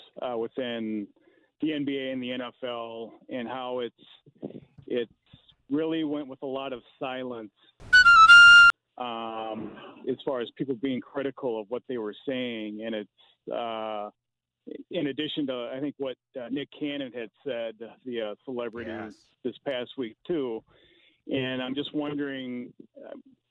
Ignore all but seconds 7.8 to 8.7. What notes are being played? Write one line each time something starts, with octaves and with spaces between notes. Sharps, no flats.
F#6
F6
E6
F6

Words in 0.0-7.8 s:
uh, within the NBA and the NFL, and how it's it's really went with a lot of silence